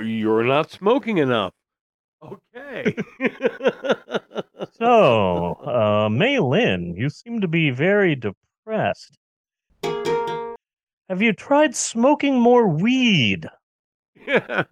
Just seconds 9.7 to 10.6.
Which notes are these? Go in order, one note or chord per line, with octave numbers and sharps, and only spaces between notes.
A#3 G#4
A#3 A#4
A#3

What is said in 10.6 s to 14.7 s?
Have you tried smoking more weed?